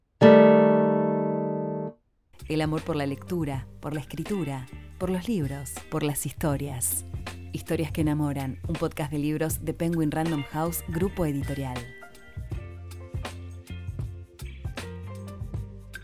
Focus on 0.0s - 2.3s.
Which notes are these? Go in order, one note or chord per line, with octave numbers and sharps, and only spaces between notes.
D#3 G3 A3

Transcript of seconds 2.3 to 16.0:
El amor por la lectura, por la escritura, por los libros, por las historias. Historias que enamoran, un podcast de libros de Penguin Random House, grupo editorial.